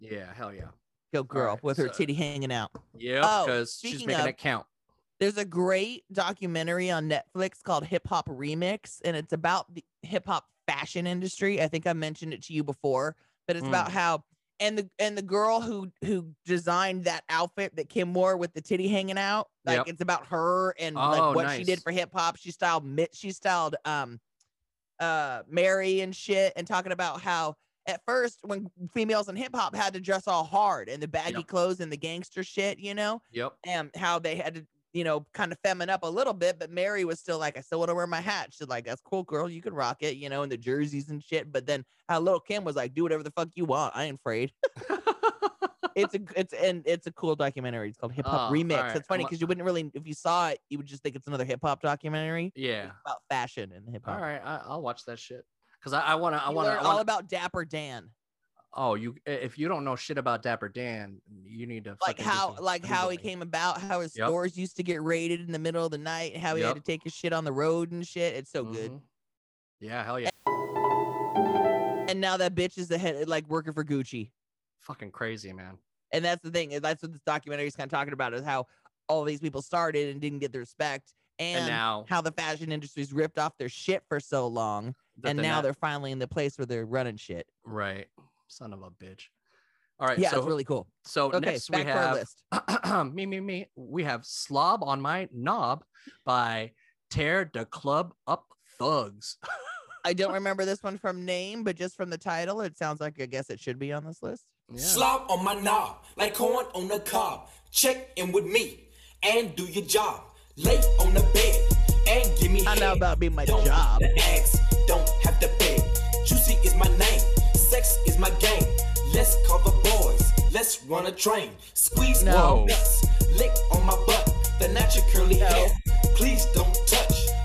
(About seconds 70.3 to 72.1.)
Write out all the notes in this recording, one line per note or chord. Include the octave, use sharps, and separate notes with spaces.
B5
A5
B5
A5
A2 G3 G5
A5
G5
E5